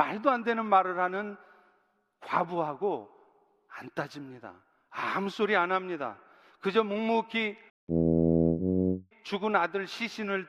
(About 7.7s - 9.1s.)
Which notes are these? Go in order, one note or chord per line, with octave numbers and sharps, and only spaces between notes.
E2
F#2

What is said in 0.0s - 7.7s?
말도 안 되는 말을 하는 과부하고 안 따집니다. 아무 소리 안 합니다. 그저 묵묵히